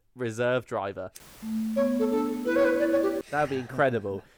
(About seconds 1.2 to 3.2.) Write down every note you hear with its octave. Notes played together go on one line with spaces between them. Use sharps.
A3
B3 C#5
A4
D4 A4
E4 B4
C#5
B4
E4 D5
C#5
G4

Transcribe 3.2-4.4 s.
That would be incredible.